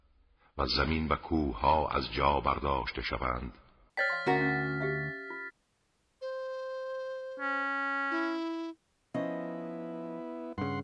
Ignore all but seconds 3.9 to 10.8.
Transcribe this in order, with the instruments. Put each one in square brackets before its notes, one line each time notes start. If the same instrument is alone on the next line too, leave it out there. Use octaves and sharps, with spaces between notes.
[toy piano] C#5 D5 G5 [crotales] F6 A6 B6
[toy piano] F5 C6
[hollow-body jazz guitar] D2 F#4 A#4 [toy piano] C#4 F#5
[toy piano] C#4
G4 E5 F5
F4
[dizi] C5
[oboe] C#4
[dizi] E4
[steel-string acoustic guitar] F3 C#4 D#5 [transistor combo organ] B3 E4
[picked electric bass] G2 C#3 [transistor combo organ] F#5 C6